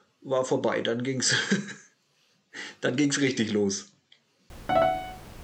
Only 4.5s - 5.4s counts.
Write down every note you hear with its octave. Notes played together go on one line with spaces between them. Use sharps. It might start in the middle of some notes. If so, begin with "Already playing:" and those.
F#5
E5
F#5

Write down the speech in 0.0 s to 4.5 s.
war vorbei. Dann ging's, dann ging's richtig los.